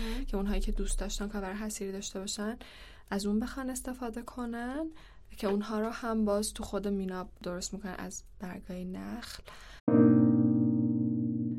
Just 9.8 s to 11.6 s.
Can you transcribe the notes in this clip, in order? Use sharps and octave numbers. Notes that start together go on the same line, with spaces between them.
G#2 B2 A#3 C4 D4 D#4